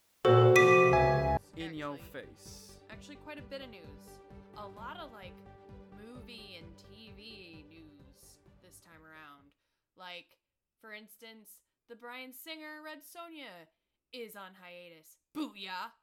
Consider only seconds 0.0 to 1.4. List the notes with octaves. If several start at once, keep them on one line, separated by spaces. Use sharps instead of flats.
A#2 F#4 A4 C5
C3 F3 D6 B6 D#7
C#2 C#3 E5 G#5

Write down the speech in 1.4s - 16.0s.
In your face. Actually, quite a bit of news. A lot of like movie and TV news this time around. Like, for instance, the Bryan Singer Red Sonja is on hiatus. Booyah!